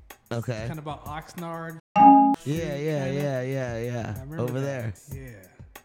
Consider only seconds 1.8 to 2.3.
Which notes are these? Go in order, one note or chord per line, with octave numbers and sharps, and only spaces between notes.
F#3 A3 C#4 G#5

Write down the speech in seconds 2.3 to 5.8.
Street, yeah yeah kinda. yeah yeah yeah over that. there Yeah.